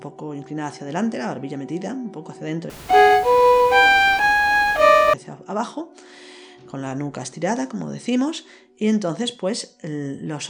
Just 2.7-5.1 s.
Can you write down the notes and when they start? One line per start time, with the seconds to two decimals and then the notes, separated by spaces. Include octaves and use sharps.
2.90 G#4 F#5
3.25 B4
3.72 G5
4.21 G#5
4.78 D5 D#5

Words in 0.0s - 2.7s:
poco inclinada hacia adelante, la barbilla metida un poco hacia adentro